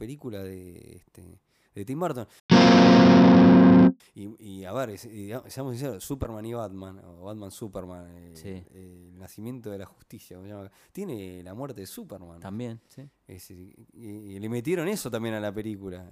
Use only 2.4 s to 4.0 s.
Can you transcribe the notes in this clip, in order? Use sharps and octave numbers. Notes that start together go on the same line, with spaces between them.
F#3 A#3 C4 F4